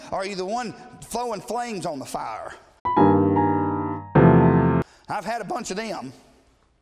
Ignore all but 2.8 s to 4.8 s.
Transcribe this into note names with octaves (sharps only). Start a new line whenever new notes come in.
B5
G2 D#3 G3 A#3 G#5 A#5
G#5 A#5
E2 C3 F3 A3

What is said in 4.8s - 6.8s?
I've had a bunch of them.